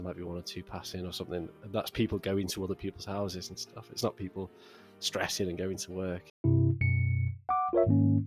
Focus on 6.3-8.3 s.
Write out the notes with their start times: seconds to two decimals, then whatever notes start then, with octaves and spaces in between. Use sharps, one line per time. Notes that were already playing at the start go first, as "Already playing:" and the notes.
6.44 G2 C3 E4
6.81 F#2 B2 C#7
7.49 F#5 D6
7.73 F4 A#4 C#5 E5
7.86 G#2 D#3 A#3 C#4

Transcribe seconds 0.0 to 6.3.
There might be one or two passing or something. And that's people going to other people's houses and stuff. It's not people stressing and going to work.